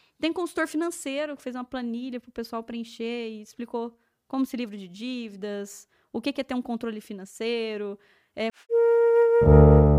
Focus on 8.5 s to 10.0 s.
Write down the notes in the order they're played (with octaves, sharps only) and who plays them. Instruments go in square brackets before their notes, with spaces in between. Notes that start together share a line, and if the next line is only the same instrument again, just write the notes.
[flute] A#4
[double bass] D2